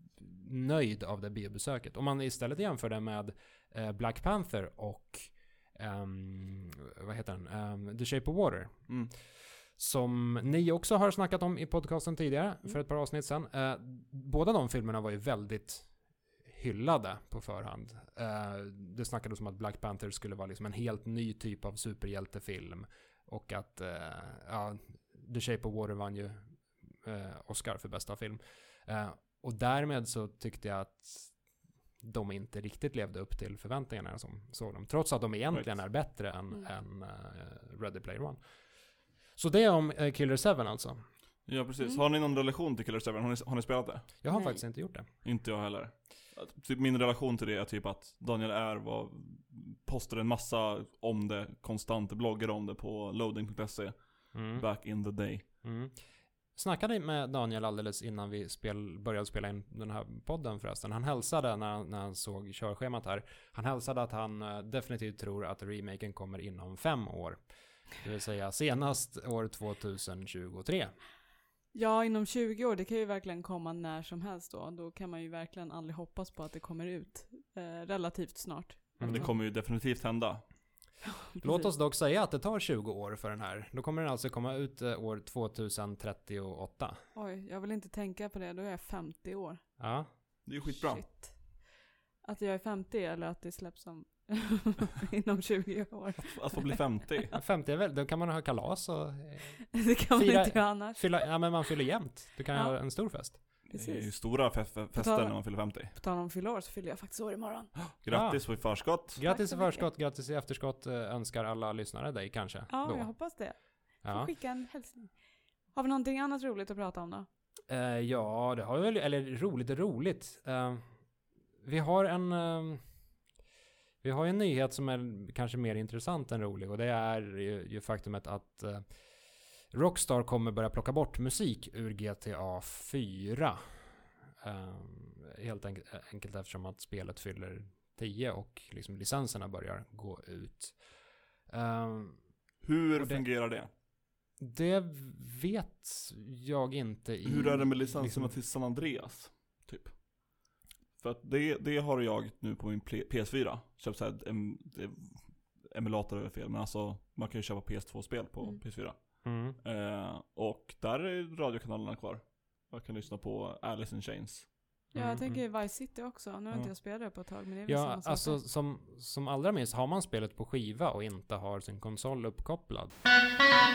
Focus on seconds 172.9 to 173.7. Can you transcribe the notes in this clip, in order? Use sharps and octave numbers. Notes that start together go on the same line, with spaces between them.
B3
C#4
B3